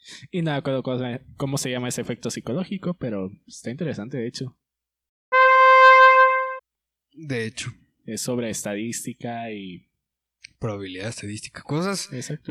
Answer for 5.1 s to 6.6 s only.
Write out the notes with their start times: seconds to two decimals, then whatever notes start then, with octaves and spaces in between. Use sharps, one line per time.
5.33 C5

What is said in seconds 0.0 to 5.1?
Y nada, acuerdo cómo se llama ese efecto psicológico, pero está interesante, de hecho.